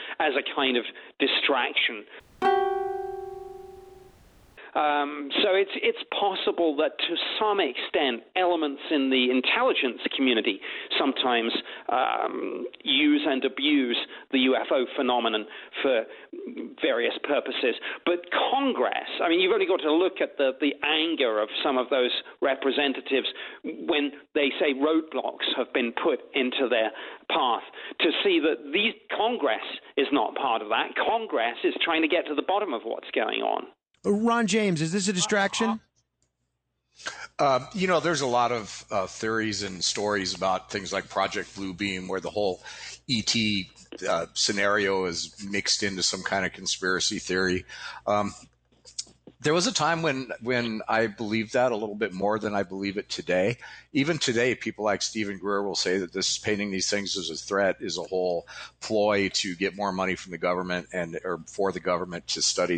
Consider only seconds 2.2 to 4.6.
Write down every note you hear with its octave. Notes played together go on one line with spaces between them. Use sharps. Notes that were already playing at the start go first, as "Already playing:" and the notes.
F#4 G4